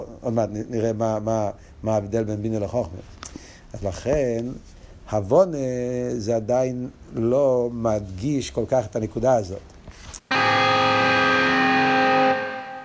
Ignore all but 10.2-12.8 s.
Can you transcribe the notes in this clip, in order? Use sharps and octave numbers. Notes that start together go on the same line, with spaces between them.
C4 G#4